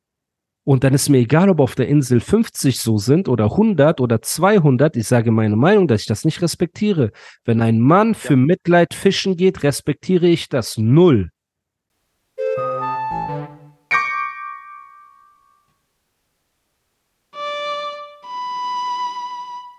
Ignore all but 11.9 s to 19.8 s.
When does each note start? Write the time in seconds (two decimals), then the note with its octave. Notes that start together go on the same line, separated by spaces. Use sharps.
12.38 A4 C5
12.57 C3 D#6
12.80 A5
13.10 A1 G#5
13.28 D3 B4
13.91 C#6 D6 G6 A#6 C#7 D7
17.36 D5
18.27 B5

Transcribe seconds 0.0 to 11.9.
Und dann ist mir egal, ob auf der Insel 50 so sind oder 100 oder 200. Ich sage meine Meinung, dass ich das nicht respektiere. Wenn ein Mann für Mitleid fischen geht, respektiere ich das null.